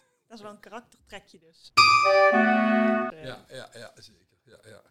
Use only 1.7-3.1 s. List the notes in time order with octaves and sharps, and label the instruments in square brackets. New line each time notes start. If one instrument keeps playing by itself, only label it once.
[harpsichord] D6 D#6
[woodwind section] G4 D5
A3 B3 F#4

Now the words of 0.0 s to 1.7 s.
Dat is wel een karaktertrekje dus.